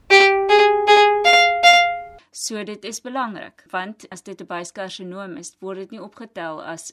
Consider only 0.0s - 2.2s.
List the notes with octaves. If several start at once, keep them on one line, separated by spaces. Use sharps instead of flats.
G4
G#4
G#4
F5
F5